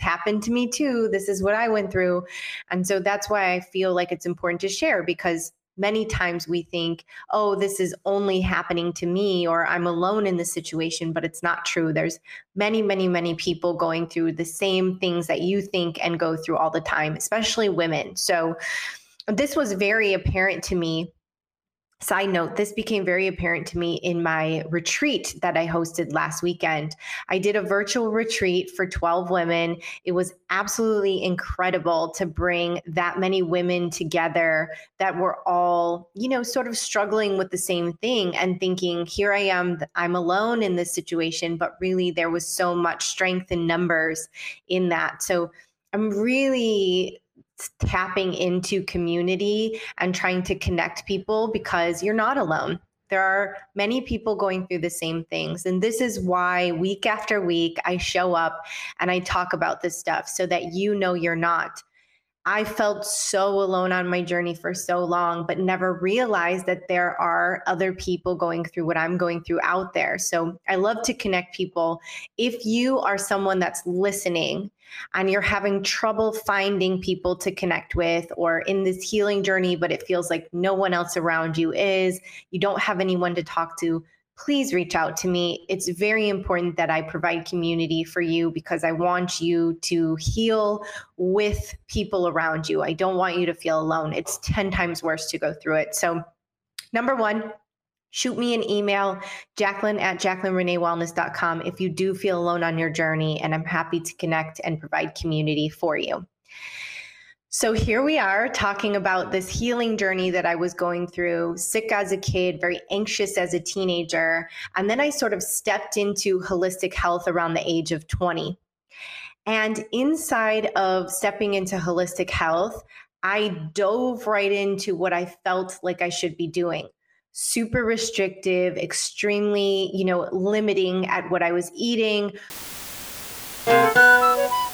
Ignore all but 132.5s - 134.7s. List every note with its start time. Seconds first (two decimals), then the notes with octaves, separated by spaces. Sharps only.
133.67 C3 G#3 A#3
133.82 A4
133.95 B3 F#6
134.21 E6
134.37 C#5
134.51 B5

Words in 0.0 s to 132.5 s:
happened to me too. This is what I went through." And so that's why I feel like it's important to share because many times we think, oh, this is only happening to me or I'm alone in this situation, but it's not true. There's many, many, many people going through the same things that you think and go through all the time, especially women. So this was very apparent to me Side note, this became very apparent to me in my retreat that I hosted last weekend. I did a virtual retreat for 12 women. It was absolutely incredible to bring that many women together that were all, you know, sort of struggling with the same thing and thinking, here I am, I'm alone in this situation. But really, there was so much strength in numbers in that. So I'm really tapping into community and trying to connect people because you're not alone. There are many people going through the same things. And this is why week after week I show up and I talk about this stuff so that you know you're not. I felt so alone on my journey for so long, but never realized that there are other people going through what I'm going through out there. So I love to connect people. If you are someone that's listening and you're having trouble finding people to connect with or in this healing journey, but it feels like no one else around you is, you don't have anyone to talk to, please reach out to me. It's very important that I provide community for you because I want you to heal with people around you. I don't want you to feel alone. It's 10 times worse to go through it. So, number one, shoot me an email, Jacqueline at JacquelineReneeWellness.com if you do feel alone on your journey, and I'm happy to connect and provide community for you. So here we are talking about this healing journey that I was going through, sick as a kid, very anxious as a teenager. And then I sort of stepped into holistic health around the age of 20. And inside of stepping into holistic health, I dove right into what I felt like I should be doing. Super restrictive, extremely, you know, limiting at what I was eating,